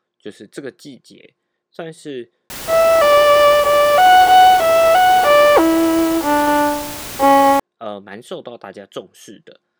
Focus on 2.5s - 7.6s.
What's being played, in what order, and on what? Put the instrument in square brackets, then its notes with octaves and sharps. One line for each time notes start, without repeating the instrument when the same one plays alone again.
[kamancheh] E5
D5
D5
F#5
F#5
E5
F#5
D5
E4
D4
C#4